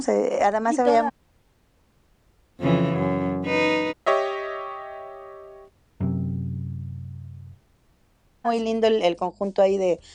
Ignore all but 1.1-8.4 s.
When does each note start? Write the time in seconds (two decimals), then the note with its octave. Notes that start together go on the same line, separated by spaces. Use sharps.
2.60 F2 C#3 E3
2.93 F#2
3.45 D#4 B4
4.06 G4 C#5 D#5 E5
6.00 F#2 C3